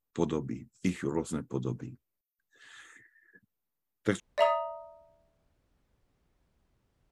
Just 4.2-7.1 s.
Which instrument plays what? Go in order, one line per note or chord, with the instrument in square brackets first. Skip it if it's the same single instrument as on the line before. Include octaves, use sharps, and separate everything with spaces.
[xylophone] D5 E5 A#5 D#6